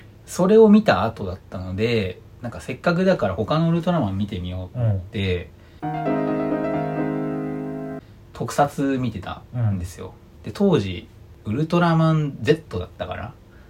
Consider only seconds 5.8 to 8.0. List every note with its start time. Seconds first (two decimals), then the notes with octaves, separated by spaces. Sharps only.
5.82 D#3 F#5
5.94 F5
6.05 G#3 C4 D#4 E5
6.16 D#5
6.27 D#3 D#5
6.39 E5
6.50 G#3 C4 D#4 D#5
6.64 E5
6.73 D#3 F5
6.96 G#3 C4 D#4